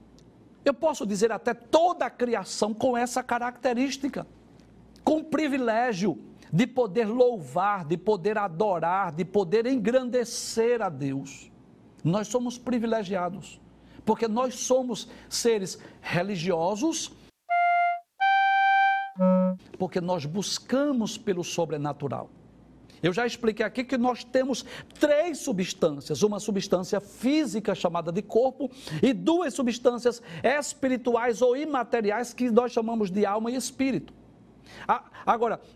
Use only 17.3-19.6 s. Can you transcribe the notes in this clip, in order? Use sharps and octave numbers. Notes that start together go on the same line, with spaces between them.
F5
G5
F#3